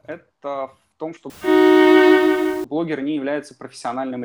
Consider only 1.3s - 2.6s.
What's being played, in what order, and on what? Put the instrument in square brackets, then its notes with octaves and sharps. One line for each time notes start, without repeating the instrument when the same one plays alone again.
[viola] D#4 F#4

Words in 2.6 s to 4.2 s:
блогер не является профессиональным